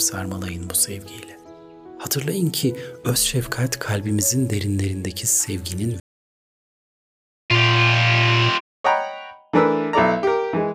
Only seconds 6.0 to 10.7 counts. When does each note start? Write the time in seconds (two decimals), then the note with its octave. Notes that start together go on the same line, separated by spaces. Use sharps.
7.51 A#2 F4 G4
8.84 C#5 D#5 F#5 G5 A#5 B5
9.53 E3 A3 D4 A#4 B4 E6
9.93 B1 E4 A4 D5 A#5
10.23 G4 A#4
10.53 E3 G#3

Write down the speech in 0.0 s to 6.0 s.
sarmalayın bu sevgiyle. Hatırlayın ki öz şefkat kalbimizin derinlerindeki sevginin